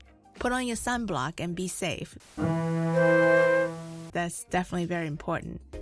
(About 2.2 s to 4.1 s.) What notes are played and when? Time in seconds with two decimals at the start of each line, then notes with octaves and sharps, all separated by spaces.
2.41 E3
2.94 C5